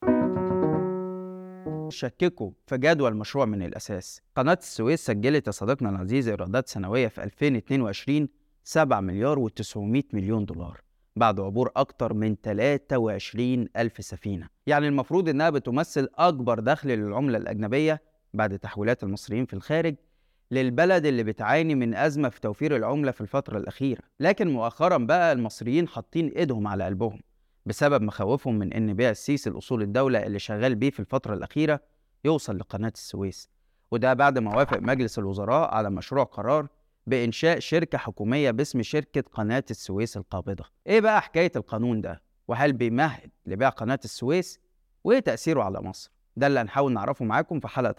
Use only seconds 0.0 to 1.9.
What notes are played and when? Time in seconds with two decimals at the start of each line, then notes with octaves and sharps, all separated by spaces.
0.02 F#4
0.07 B3 D#4
0.21 F#3
0.36 F#3
0.50 F#3
0.62 D#3
0.73 F#3
1.66 D#3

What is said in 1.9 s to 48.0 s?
شككوا في جدوى المشروع من الأساس. قناة السويس سجلت يا صديقنا العزيز إيرادات سنوية في 2022 7 مليار و900 مليون دولار بعد عبور أكتر من 23 ألف سفينة. يعني المفروض إنها بتمثل أكبر دخل للعملة الأجنبية بعد تحويلات المصريين في الخارج للبلد اللي بتعاني من أزمة في توفير العملة في الفترة الأخيرة. لكن مؤخرا بقى المصريين حاطين إيدهم على قلبهم. بسبب مخاوفهم من إن بيع السيسي لأصول الدولة اللي شغال بيه في الفترة الأخيرة يوصل لقناة السويس وده بعد ما وافق مجلس الوزراء على مشروع قرار بإنشاء شركة حكومية باسم شركة قناة السويس القابضة إيه بقى حكاية القانون ده؟ وهل بيمهد لبيع قناة السويس؟ وإيه تأثيره على مصر؟ ده اللي هنحاول نعرفه معاكم في حلقة